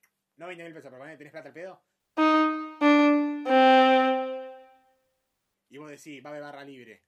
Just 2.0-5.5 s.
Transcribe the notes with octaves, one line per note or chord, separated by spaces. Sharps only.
D#4
D4
C4